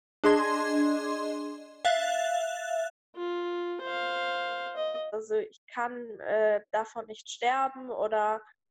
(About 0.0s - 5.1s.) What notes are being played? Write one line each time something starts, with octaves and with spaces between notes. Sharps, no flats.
D4 G#4 D#5 C6 G#6
E5 F5 F#6 A6
F4
C5 F5
D#5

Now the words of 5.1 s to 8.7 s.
Also ich kann äh, davon nicht sterben oder